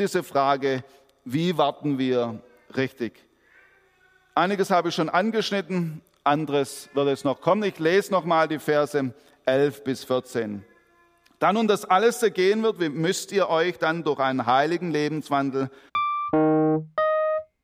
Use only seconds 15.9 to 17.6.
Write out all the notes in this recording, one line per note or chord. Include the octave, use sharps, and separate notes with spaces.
D6
D#3
D#5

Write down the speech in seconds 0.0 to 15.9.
diese Frage, wie warten wir richtig? Einiges habe ich schon angeschnitten, anderes wird es noch kommen. Ich lese nochmal die Verse 11 bis 14. Da nun das alles ergehen wird, müsst ihr euch dann durch einen heiligen Lebenswandel